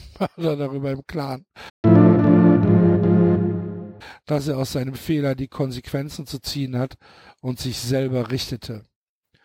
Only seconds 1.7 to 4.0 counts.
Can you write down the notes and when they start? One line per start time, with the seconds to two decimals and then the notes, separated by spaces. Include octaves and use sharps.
1.84 A2 F3 E4
1.95 D4
2.19 D4
2.24 A2 F3
2.63 G#2 F3
3.03 G#2 F3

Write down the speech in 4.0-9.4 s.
dass er aus seinem Fehler die Konsequenzen zu ziehen hat und sich selber richtete.